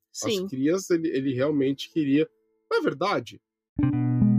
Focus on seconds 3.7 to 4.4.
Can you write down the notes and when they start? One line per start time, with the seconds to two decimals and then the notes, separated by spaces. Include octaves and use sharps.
3.79 C3 D4
3.93 B2
4.21 G#3